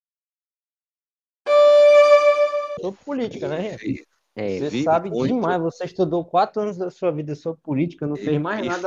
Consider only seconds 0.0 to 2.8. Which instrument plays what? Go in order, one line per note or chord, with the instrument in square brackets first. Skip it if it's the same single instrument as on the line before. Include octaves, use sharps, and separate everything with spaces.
[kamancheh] D5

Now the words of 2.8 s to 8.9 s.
sobre política, né? É, Você sabe muito. demais. Você estudou quatro anos da sua vida sobre política, não E- fez mais e- nada